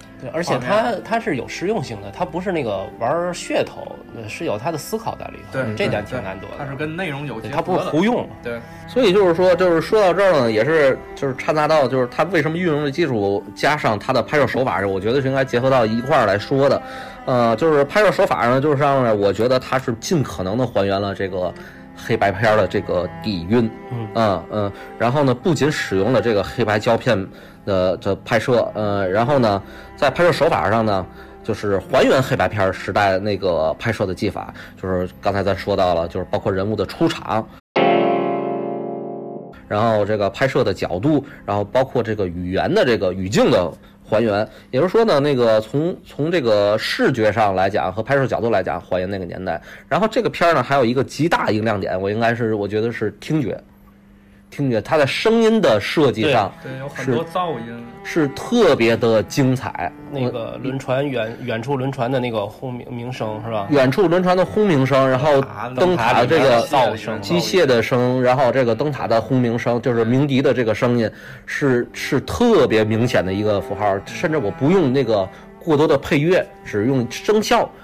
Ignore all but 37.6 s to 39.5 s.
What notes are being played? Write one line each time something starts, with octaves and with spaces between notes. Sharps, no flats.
C#3 F3 G3 A3 C4